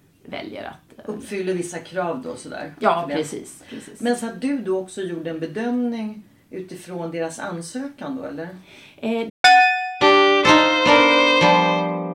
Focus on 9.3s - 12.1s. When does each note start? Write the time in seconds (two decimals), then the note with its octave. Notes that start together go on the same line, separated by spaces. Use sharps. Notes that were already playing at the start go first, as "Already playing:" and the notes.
9.44 F#5 A6 D#7
10.01 D4 G4
10.45 D#4 F4 A4 C5
10.85 B3 D4 A#4
11.41 F3 G3